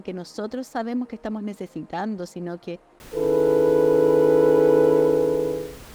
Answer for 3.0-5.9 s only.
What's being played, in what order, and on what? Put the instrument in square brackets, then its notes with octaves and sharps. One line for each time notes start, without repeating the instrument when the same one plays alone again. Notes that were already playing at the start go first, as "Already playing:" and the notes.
[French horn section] D#3 C#4 E4 G#4 A4 B4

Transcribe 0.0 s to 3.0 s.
que nosotros sabemos que estamos necesitando, sino que